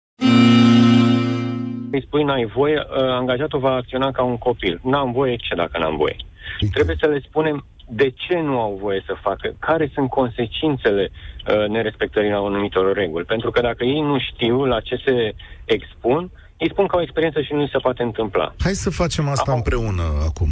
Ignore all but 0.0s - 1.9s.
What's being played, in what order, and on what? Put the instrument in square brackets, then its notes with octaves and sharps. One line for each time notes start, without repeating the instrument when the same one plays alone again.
[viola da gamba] A#2 A#3 C4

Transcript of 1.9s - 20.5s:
îi spui n-ai voie, uh, angajatul va acționa ca un copil. N-am voie, ce dacă n-am voie? Trebuie să le spunem de ce nu au voie să facă, care sunt consecințele uh, nerespectării anumitor reguli. Pentru că dacă ei nu știu la ce se expun, ei spun că au experiență și nu se poate întâmpla. Hai să facem asta Aha. împreună acum,